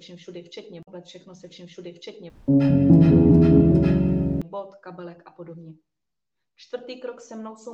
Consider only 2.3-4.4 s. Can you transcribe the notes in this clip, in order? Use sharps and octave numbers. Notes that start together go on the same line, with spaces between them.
C#3
F#1
E3
E2
E3
C#2
F#3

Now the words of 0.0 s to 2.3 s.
vším všudy, včetně komplet všechno se vším všudy, včetně